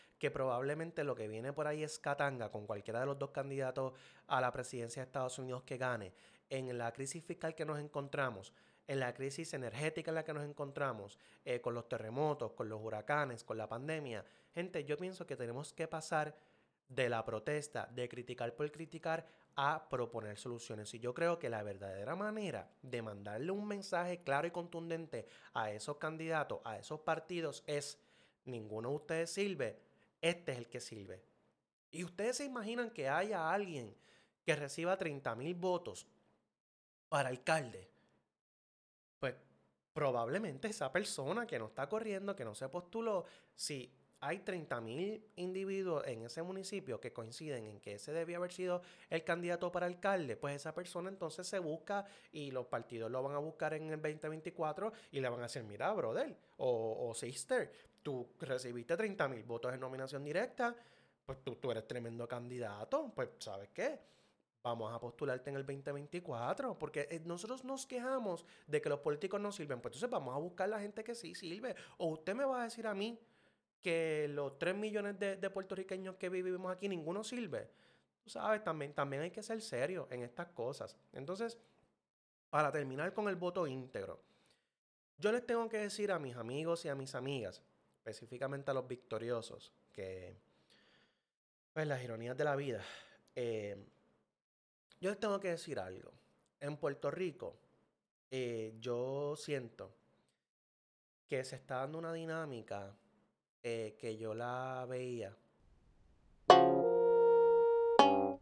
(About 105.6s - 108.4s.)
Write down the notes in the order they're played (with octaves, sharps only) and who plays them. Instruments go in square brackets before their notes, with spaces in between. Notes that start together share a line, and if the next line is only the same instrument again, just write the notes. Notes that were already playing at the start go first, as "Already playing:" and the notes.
[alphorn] C#3 [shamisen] F3 F#4
[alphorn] A#4
[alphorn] G2 [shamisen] C#4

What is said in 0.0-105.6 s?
que probablemente lo que viene por ahí es catanga con cualquiera de los dos candidatos a la presidencia de Estados Unidos que gane, en la crisis fiscal que nos encontramos, en la crisis energética en la que nos encontramos, eh, con los terremotos, con los huracanes, con la pandemia, gente, yo pienso que tenemos que pasar de la protesta, de criticar por criticar, a proponer soluciones. Y yo creo que la verdadera manera de mandarle un mensaje claro y contundente a esos candidatos, a esos partidos, es ninguno de ustedes sirve, este es el que sirve. Y ustedes se imaginan que haya alguien que reciba 30 mil votos para alcalde. Pues probablemente esa persona que no está corriendo, que no se postuló, si hay 30.000 individuos en ese municipio que coinciden en que ese debía haber sido el candidato para alcalde, pues esa persona entonces se busca y los partidos lo van a buscar en el 2024 y le van a decir, mira, brother o, o sister, tú recibiste 30.000 votos en nominación directa, pues tú, tú eres tremendo candidato, pues ¿sabes qué? Vamos a postularte en el 2024, porque eh, nosotros nos quejamos de que los políticos no sirven, pues entonces vamos a buscar la gente que sí sirve. O usted me va a decir a mí que los 3 millones de, puertorriqueños que vivimos aquí, ninguno sirve. Tú sabes, también, también hay que ser serio en estas cosas. Entonces, para terminar con el voto íntegro, yo les tengo que decir a mis amigos y a mis amigas, específicamente a los victoriosos, que, pues las ironías de la vida, eh, yo les tengo que decir algo. En Puerto Rico, eh, yo siento que se está dando una dinámica eh, que yo la veía